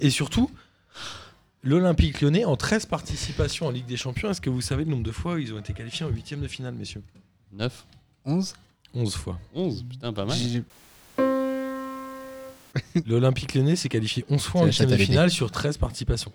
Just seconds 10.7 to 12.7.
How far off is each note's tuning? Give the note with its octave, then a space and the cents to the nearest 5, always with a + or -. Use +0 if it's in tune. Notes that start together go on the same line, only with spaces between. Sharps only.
C4 +20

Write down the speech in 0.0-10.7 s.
Et surtout, l'Olympique lyonnais, en 13 participations en Ligue des Champions, est-ce que vous savez le nombre de fois où ils ont été qualifiés en huitièmes de finale, messieurs? 9, 11 11 fois. 11, putain, pas mal.